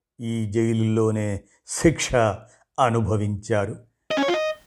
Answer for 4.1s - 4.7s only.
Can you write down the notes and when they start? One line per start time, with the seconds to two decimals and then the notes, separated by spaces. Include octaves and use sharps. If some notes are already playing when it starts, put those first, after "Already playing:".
4.11 D#5
4.17 C#4
4.23 C#5
4.28 F4
4.34 D#5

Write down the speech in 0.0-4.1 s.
ఈ జైలులోనే శిక్ష అనుభవించారు.